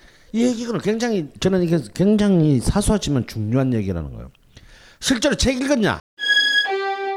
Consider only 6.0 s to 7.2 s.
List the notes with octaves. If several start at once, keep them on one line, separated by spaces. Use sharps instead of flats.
G#6
G4